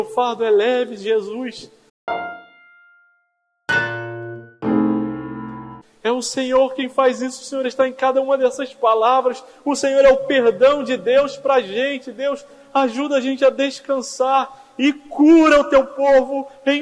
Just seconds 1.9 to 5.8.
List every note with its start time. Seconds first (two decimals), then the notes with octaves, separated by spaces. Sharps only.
2.08 F5
3.69 A#2 A4 F#6
4.62 C2 A2 A3 C4 D#4 G#4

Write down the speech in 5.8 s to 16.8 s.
É o Senhor quem faz isso, o Senhor está em cada uma dessas palavras. O Senhor é o perdão de Deus para a gente. Deus ajuda a gente a descansar e cura o teu povo em